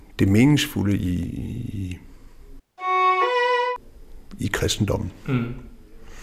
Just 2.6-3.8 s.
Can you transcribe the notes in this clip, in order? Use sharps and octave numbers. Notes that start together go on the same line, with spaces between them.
F#4
B4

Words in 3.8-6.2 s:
i kristendommen. Mm.